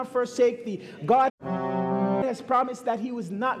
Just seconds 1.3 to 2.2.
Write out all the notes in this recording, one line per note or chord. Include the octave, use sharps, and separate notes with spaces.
C3 F#3
G3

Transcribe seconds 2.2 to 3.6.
has promised that he was not